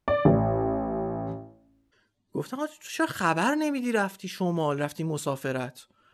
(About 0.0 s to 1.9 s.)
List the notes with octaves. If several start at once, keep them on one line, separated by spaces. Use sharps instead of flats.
D5
A1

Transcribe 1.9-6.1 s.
گفتم آقا تو چرا خبر نمیدی رفتی شمال رفتی مسافرت؟